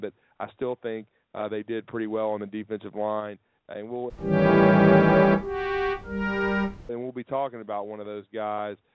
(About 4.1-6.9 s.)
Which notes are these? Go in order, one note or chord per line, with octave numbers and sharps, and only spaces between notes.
A2 D#3 E3 G3 C#4 G4
F#4 G4
G3 A#4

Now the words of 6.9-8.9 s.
and we'll be talking about one of those guys